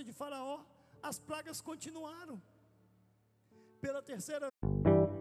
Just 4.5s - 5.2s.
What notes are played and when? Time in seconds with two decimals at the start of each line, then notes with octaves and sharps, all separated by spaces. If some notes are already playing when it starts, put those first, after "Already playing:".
4.63 G1
4.85 G2 E3 G3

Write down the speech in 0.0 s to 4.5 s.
de Faraó, as pragas continuaram. Pela terceira